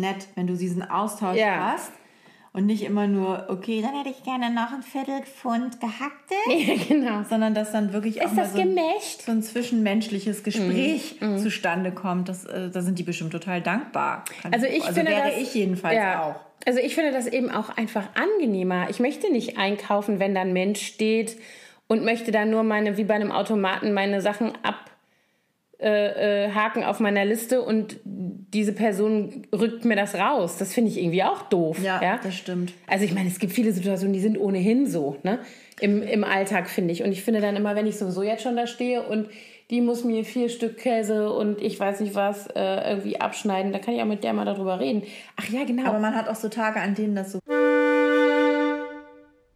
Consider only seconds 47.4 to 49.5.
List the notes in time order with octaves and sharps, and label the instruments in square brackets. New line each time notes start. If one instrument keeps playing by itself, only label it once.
[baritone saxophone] D4 [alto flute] B4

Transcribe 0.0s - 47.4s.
nett, wenn du diesen Austausch ja. hast Und nicht immer nur, okay, dann hätte ich gerne noch ein Viertelpfund gehackte. Ja, genau. Sondern dass dann wirklich auch Ist mal so ein, so ein zwischenmenschliches Gespräch zustande kommt. Das, äh, da sind die bestimmt total dankbar. Kann Also ich finde wäre das, ich jedenfalls ja, auch. Also ich finde das eben auch einfach angenehmer. Ich möchte nicht einkaufen, wenn da ein Mensch steht und möchte dann nur meine, wie bei einem Automaten, meine Sachen ab äh, äh, haken auf meiner Liste und diese Person rückt mir das raus. Das finde ich irgendwie auch doof. Ja, Ja, das stimmt. Also ich meine, es gibt viele Situationen, die sind ohnehin so, ne? Im, im Alltag, finde ich. Und ich finde dann immer, wenn ich sowieso jetzt schon da stehe und die muss mir vier Stück Käse und ich weiß nicht was äh, irgendwie abschneiden, da kann ich auch mit der mal darüber reden. Ach ja, genau. Aber man hat auch so Tage, an denen das so